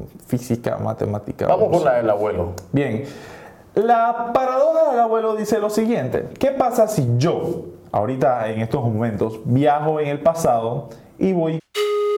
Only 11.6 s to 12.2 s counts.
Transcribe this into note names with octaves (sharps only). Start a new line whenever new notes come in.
G#4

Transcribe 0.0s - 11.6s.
física, matemática. Vamos con la del abuelo. Bien, la paradoja del abuelo dice lo siguiente. ¿Qué pasa si yo, ahorita en estos momentos, viajo en el pasado y voy y